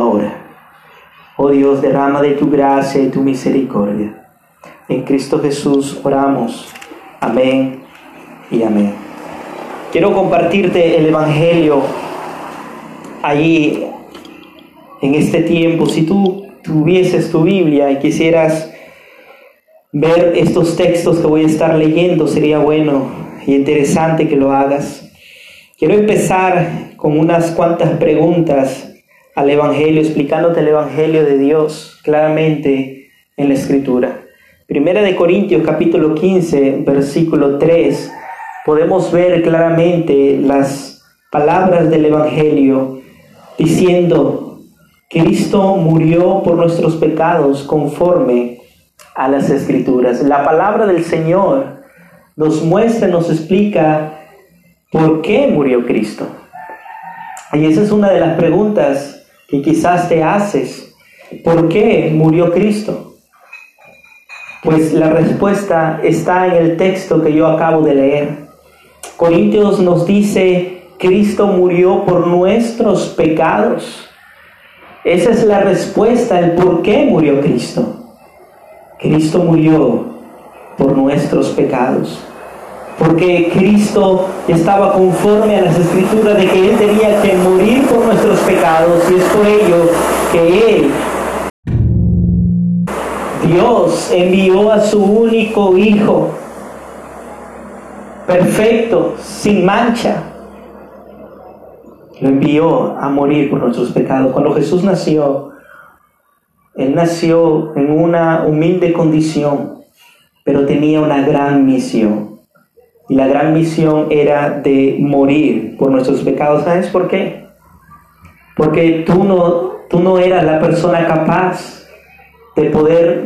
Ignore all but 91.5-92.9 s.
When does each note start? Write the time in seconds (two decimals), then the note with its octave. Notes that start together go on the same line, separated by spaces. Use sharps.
91.67 A1 D2 G2 A#2 F3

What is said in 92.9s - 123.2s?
Dios, envió a su único Hijo, perfecto, sin mancha, lo envió a morir por nuestros pecados. Cuando Jesús nació, Él nació en una humilde condición, pero tenía una gran misión. La gran misión era de morir por nuestros pecados. ¿Sabes por qué? Porque tú no, tú no eras la persona capaz de poder